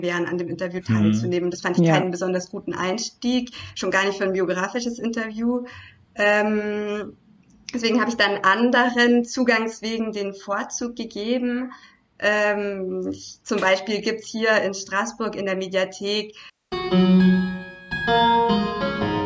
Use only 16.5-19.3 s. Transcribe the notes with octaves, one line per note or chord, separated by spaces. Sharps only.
F#4
F#3
G#5
G#5
A#3
G#3
C#4
G#2